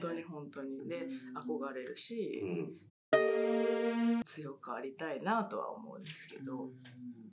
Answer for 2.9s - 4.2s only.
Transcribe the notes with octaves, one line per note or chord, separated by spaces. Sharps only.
A#3 G4 A4 D#5